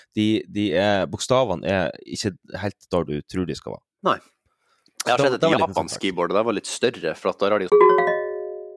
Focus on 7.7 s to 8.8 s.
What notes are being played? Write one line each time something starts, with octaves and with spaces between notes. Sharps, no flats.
G#4
F#4
C#5
F5
D#5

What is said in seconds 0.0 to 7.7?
de, de er, bokstavene er ikke helt der du tror de skal være. Nei. Jeg har sett et japansk keyboard, og det var litt større, for der har de